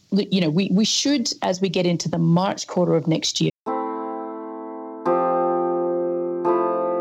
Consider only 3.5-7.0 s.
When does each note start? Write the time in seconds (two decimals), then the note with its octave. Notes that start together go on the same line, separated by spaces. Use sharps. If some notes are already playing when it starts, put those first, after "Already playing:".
3.66 A3 C4 E4
5.05 F3 C4 G4
6.45 F3 A3 E4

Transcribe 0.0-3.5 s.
you know, we, we should, as we get into the March quarter of next year,